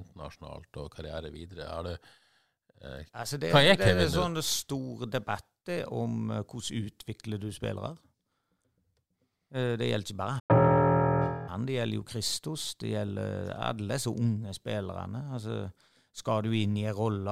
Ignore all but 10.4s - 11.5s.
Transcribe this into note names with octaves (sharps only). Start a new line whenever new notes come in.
E1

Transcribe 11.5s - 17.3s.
han, det gjelder jo Kristus. Det gjelder alle disse unge spillerne. Altså, skal du inn i en rolle,